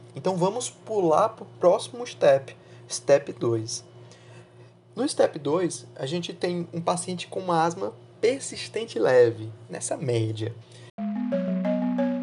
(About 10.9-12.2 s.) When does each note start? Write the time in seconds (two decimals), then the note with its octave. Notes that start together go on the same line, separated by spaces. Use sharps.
10.98 G#3
11.16 B3
11.32 F#3 C#5
11.48 F#3
11.65 B3 D#5
11.82 B3
11.98 B3 C#5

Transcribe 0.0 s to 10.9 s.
Então vamos pular para o próximo step, Step 2. No Step 2, a gente tem um paciente com uma asma persistente leve, nessa média.